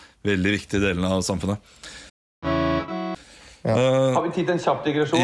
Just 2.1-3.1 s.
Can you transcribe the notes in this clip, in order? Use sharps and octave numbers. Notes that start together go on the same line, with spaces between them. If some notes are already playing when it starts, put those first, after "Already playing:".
E2 C#3 E3 C#4 E4
F#3 E4